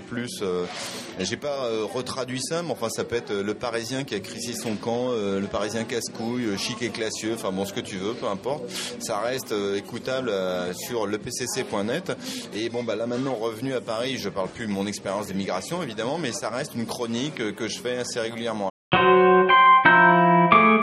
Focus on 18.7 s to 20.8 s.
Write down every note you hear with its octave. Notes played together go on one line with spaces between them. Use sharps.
F#3 F#4 C5
G5 C6
F3 E4 A#5 G6
A3 G#4 D6